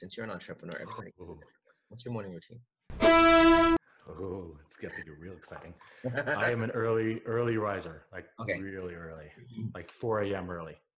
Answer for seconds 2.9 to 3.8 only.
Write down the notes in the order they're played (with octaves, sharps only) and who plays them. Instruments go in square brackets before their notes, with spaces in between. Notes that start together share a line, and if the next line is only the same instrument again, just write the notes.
[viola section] E4